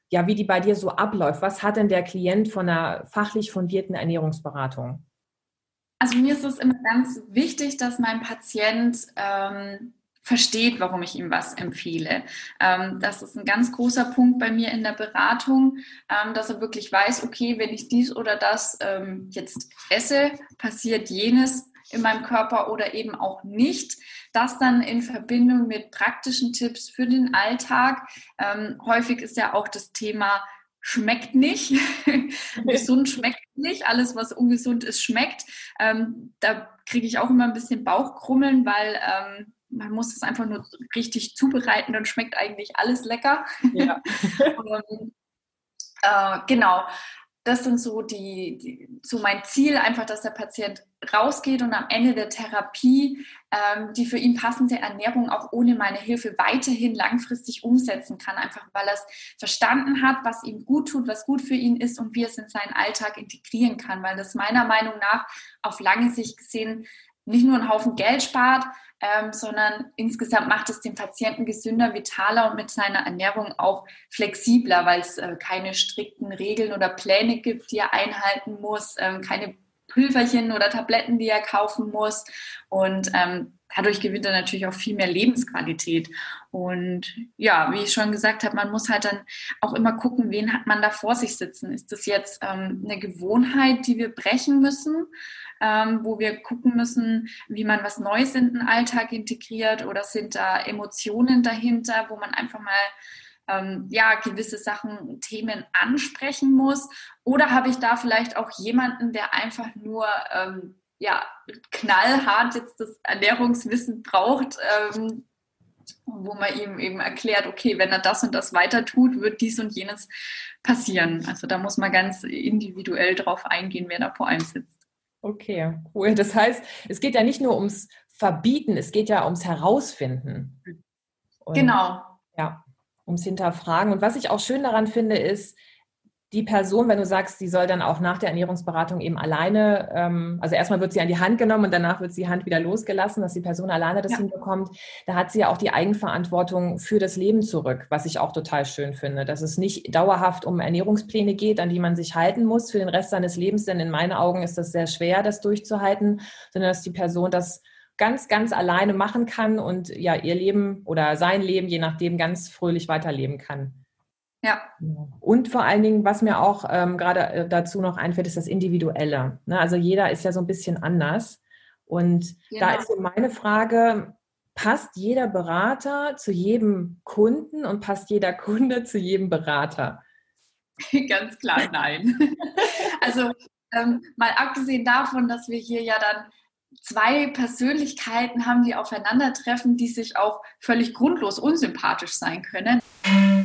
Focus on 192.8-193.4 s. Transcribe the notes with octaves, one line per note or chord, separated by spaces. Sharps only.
G3